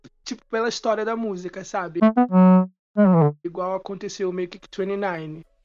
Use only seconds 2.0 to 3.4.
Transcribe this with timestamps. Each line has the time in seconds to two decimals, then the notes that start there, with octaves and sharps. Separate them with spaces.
2.02 A3
2.17 B3
2.31 F#3
2.98 G#3
3.07 F#3
3.15 E3
3.22 D3